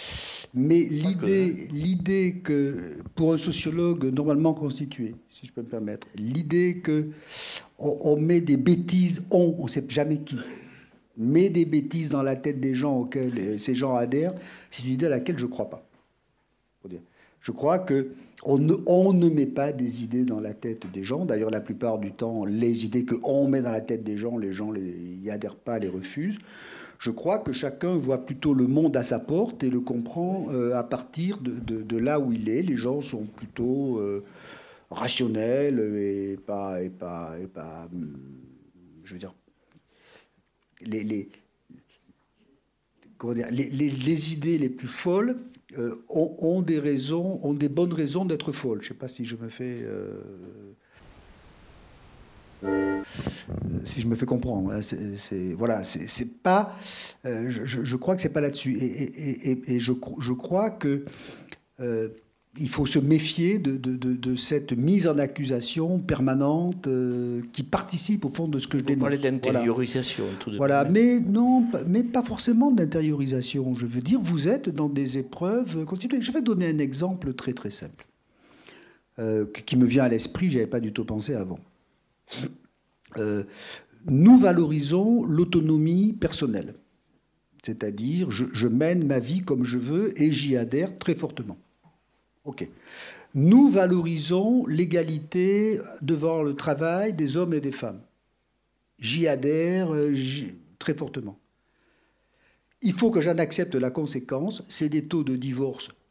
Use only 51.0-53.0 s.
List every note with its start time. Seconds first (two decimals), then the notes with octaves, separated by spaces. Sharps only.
52.62 G2 A3 D4 A#4